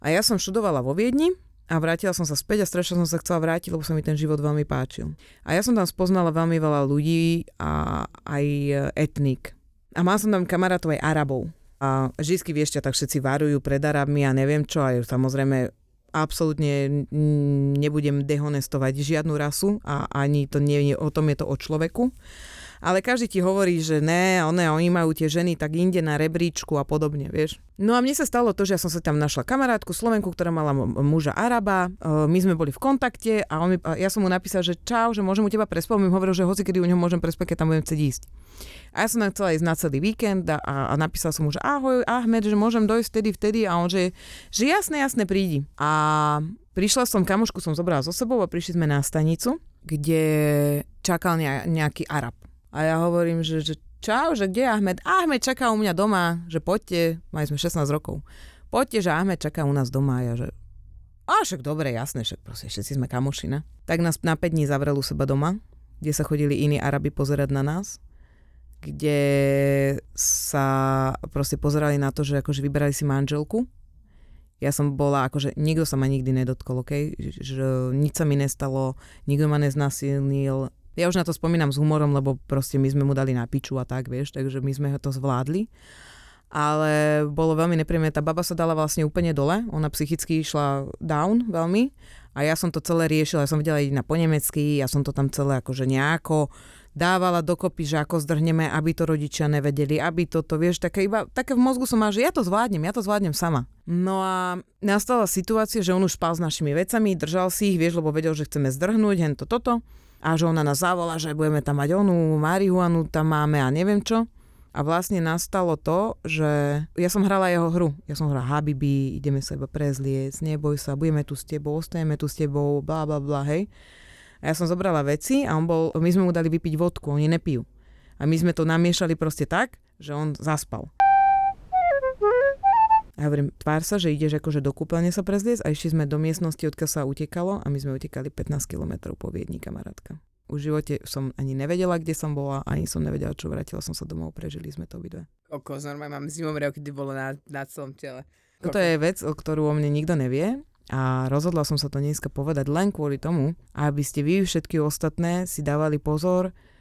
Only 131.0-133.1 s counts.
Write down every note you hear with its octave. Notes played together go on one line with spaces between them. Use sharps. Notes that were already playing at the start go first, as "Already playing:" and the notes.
Already playing: G5
F#5
F5
C#5
C5
G#4
B4
C#5
G5
A#5
A5
A5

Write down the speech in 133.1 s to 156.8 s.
A ja hovorím, tvár sa, že ideš akože do kúpeľne sa prezliecť a išli sme do miestnosti, odkiaľ sa utekalo a my sme utekali 15 km po Viedni, kamarátka. Už v živote som ani nevedela, kde som bola, ani som nevedela, čo vrátila som sa domov, prežili sme to obidve. Kokos, normálne mám zimomriav, kedy bolo na, na celom tele. Kokos. Toto je vec, o ktorú o mne nikto nevie a rozhodla som sa to dneska povedať len kvôli tomu, aby ste vy všetky ostatné si dávali pozor